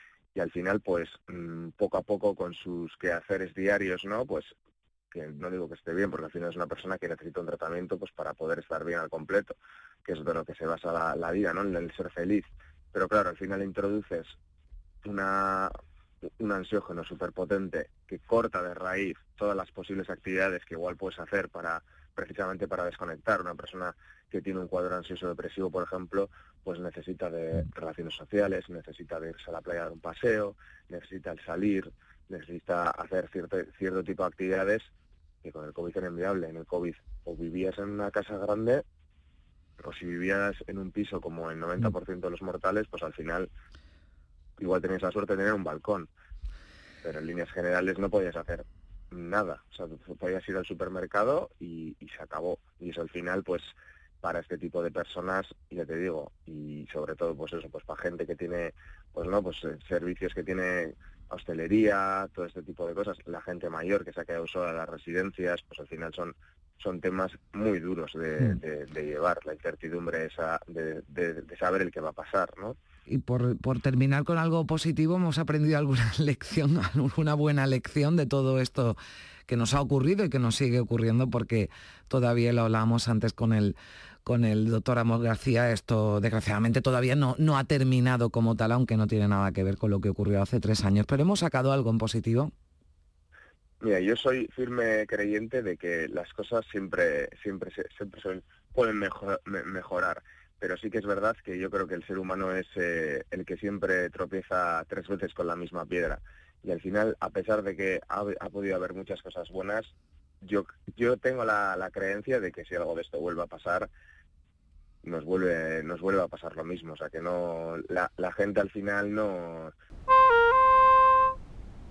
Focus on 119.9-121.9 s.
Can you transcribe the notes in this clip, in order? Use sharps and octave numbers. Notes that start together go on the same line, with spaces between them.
C5
A#4
C5